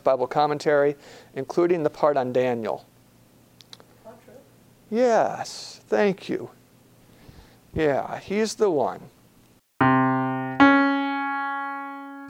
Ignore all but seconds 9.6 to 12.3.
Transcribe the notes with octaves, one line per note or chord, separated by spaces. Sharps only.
C3
C#4